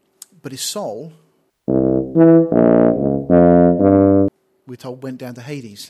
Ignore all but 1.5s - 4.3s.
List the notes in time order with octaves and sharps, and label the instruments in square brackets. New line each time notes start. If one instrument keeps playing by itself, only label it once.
[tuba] C2
E3
A#1
C#2
F2
G2